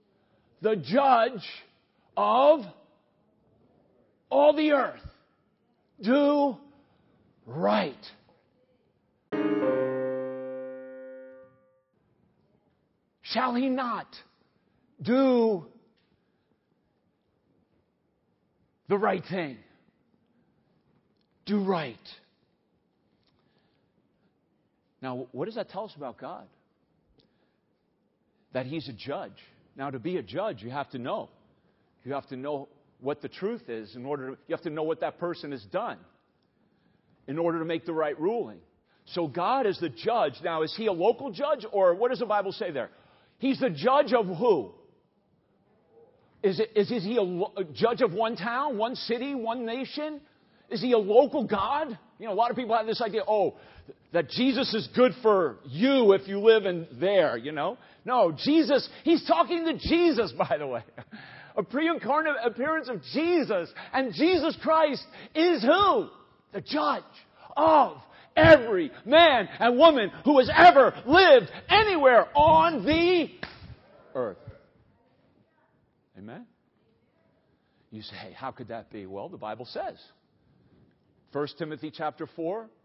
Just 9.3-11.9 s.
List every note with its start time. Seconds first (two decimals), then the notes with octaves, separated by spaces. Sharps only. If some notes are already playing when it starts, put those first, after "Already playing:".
9.32 D3 G#3 D#4
9.62 C3 C5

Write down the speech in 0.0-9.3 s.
the judge of all the earth do right?